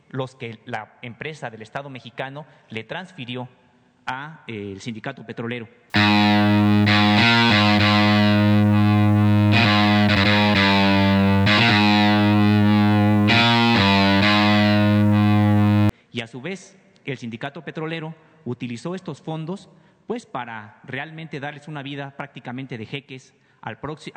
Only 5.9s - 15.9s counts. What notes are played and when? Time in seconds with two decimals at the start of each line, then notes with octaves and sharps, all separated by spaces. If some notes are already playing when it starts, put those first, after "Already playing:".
5.96 G#2
6.87 G#2
7.18 A#2
7.50 G#2
7.80 G#2
9.53 A#2
9.64 G#2
10.09 G#2
10.16 G2
10.25 G#2
10.55 G2
11.47 G#2
11.58 A#2
11.69 G#2
13.29 A#2
13.75 G2
14.22 G#2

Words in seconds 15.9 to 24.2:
Y a su vez, el sindicato petrolero utilizó estos fondos pues para realmente darles una vida prácticamente de jeques al,